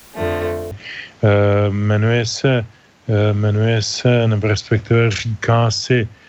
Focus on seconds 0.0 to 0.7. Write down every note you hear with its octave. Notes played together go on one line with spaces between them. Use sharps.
F2 D3 F3 A3